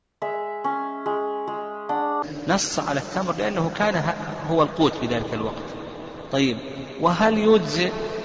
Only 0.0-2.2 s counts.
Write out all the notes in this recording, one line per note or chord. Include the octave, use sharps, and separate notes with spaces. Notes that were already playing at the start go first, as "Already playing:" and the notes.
G#3 E5
C#4
G#3
G#3
D4 F#5